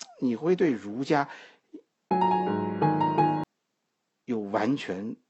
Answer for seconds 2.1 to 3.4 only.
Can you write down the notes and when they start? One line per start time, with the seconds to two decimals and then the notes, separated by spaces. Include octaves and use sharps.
2.11 F#3 G#5
2.21 A#5
2.31 G#5
2.46 G#2
2.81 D#3 G#5
3.01 A#5
3.18 D#3 G#5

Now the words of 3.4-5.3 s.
有完全